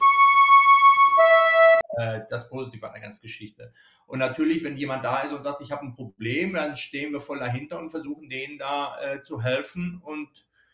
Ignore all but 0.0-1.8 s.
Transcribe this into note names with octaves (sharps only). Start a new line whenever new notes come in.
C#6
E5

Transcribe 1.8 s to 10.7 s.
äh, das Positive an der ganzen Geschichte. Und natürlich, wenn jemand da ist und sagt, ich habe ein Problem, dann stehen wir voll dahinter und versuchen denen da äh, zu helfen und